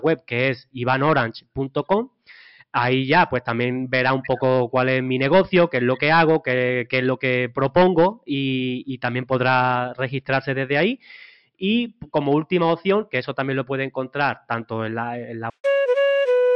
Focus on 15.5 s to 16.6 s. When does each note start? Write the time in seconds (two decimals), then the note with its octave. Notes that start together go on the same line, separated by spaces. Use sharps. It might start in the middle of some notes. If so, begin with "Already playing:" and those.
15.64 C#5
15.87 B4
15.95 C#5
16.26 B4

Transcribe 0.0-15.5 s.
web, que es ivanorange.com. Ahí ya, pues también verá un poco cuál es mi negocio, qué es lo que hago, qué, es lo que propongo y, también podrá registrarse desde ahí. Y como última opción, que eso también lo puede encontrar tanto en la, en la